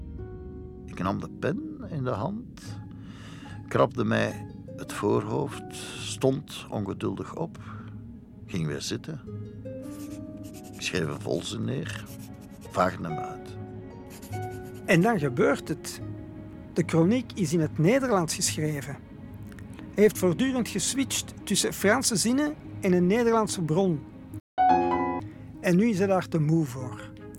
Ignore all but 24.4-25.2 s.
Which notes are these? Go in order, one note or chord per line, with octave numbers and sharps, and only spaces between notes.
F#5
F2 F3 G#5
B5